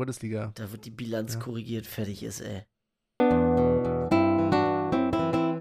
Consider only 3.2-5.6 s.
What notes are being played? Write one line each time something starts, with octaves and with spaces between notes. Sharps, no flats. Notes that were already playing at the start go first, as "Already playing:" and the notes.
Already playing: B3 D4
E2
B2
E2
G2 C4 E4
E3
D4 F#4
G2
F#2 C4 E4
C4 E4
E3
C4 E4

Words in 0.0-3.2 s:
Bundesliga. da wird die Bilanz Ja. korrigiert, fertig ist, ey.